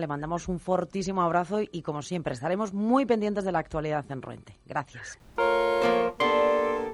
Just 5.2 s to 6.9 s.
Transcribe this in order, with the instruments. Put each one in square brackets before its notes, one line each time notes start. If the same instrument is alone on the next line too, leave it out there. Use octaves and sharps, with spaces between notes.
[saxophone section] A3 F4 C#5 [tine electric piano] A#4
[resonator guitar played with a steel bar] F3 A#3 C5
[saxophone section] A#3 G4 A4 [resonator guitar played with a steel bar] B3 D4 [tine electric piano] C6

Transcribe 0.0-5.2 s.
Le mandamos un fortísimo abrazo y, como siempre, estaremos muy pendientes de la actualidad en Ruente. Gracias.